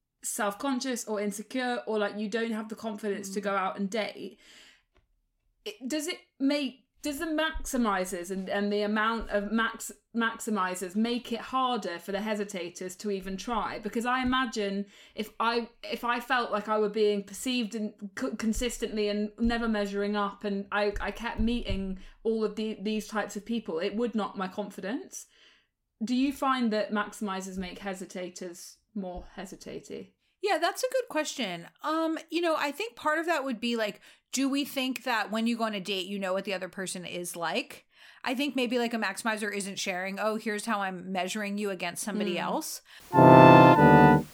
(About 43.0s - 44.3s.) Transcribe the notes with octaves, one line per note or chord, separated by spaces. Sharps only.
G1 C3 E3 D#4 F4 A5
D#2 D3 G3 B3 B4 A5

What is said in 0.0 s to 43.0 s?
self conscious or insecure, or like you don't have the confidence to mm. go out and date, it, does it make does the maximizers and, and the amount of max maximizers make it harder for the hesitators to even try? Because i imagine if i if i felt like i were being perceived and consistently and never measuring up and i i kept meeting all of the, these types of people it would knock my confidence. Do you find that maximizers make hesitators more hesitaty Yeah, that's a good question. Um, you know, I think part of that would be like, do we think that when you go on a date, you know what the other person is like? I think maybe like a maximizer isn't sharing, oh, here's how I'm measuring you against somebody else.